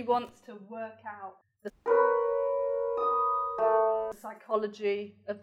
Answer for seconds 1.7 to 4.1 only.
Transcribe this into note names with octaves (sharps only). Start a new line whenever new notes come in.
A#4 B4 C#5
D#6
A3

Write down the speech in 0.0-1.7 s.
wants to work out the